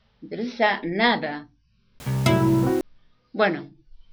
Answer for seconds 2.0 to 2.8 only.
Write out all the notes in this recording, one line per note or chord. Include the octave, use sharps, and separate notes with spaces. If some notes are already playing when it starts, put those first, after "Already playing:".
C2
A2 F#3 E4
C4 F#4